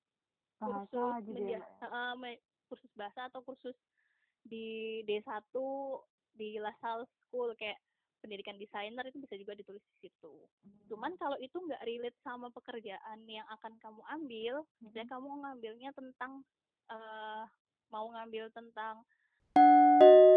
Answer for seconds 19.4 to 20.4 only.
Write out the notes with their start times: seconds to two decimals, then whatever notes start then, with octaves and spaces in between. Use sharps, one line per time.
19.56 D4 F#5
20.01 F#4 D#5